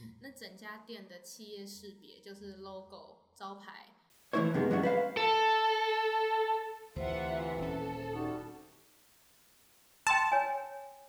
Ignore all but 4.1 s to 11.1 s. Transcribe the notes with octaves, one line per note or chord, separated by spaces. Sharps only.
E3 A3 E4 C5 C#5
F#2 C3 D#3 G#3 B3
G2 F#3 G#3 C#4 E4 F#4
B4 C5 F5
A4
D2 C3 E3 F4 C5 E5 F#5
D#1 C#4 A4
C3 G3 D#4 F#4
G5 A5 C6 E6
C#5 G#5